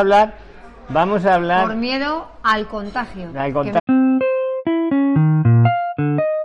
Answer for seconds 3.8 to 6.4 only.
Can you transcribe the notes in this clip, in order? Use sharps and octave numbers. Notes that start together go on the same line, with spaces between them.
C4
C5
E4
C#4
D#3
A#2
F5
D3
D#5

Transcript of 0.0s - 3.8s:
hablar, vamos a hablar Por miedo al contagio. Al Que contagio.